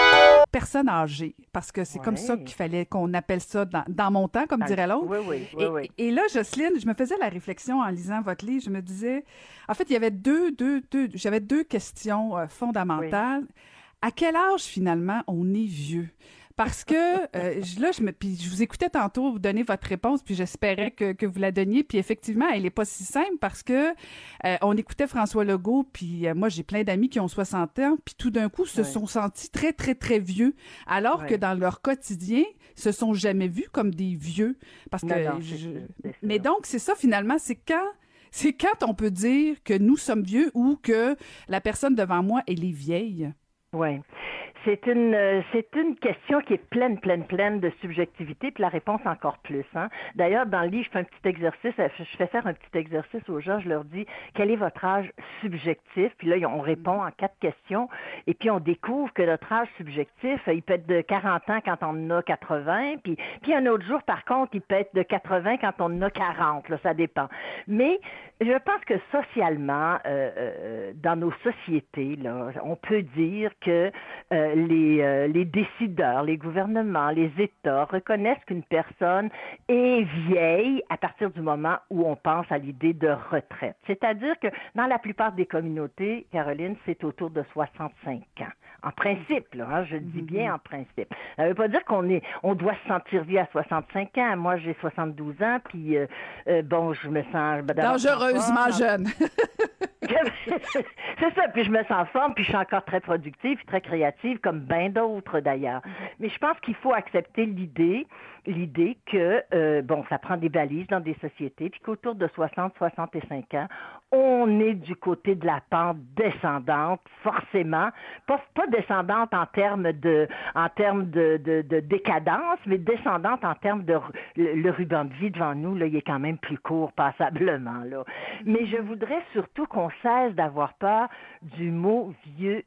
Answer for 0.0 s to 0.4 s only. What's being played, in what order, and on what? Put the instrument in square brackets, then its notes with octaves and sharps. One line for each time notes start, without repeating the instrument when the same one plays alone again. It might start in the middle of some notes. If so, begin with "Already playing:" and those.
Already playing: [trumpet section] E4 G#4 B4 F#5
[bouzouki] D4